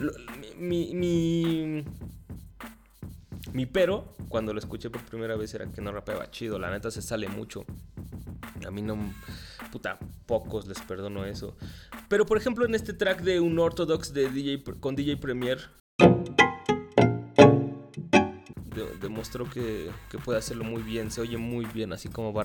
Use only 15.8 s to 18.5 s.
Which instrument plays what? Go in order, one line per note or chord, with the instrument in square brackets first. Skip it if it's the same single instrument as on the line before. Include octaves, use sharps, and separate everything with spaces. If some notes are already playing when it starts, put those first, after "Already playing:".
[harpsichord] B1 G2 F3 D#6
G4 A#4 G#5 B5 C6
G#4
A#1 F5
C#2 A#2 D3 G#3 G#5 C#6
D4 F#4 G5 G#5